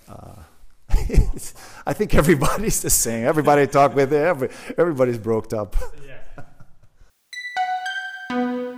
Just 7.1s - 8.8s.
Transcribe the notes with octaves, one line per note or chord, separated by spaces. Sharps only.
B6
F#5
G6
B3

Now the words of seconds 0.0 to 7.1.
Uh, I think everybody's the same. Everybody I talk with, every, everybody's broke up. Yeah.